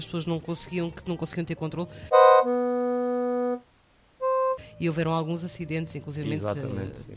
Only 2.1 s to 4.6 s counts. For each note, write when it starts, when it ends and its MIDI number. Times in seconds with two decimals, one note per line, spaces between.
2.13 2.39 71
2.13 2.39 72
2.13 2.39 75
2.13 2.39 78
2.44 3.54 59
4.22 4.52 72